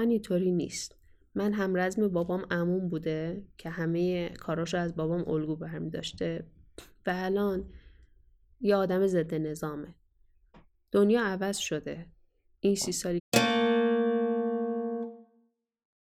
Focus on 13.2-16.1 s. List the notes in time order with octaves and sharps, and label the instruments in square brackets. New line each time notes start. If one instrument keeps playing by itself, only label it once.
[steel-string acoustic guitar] A3 A#3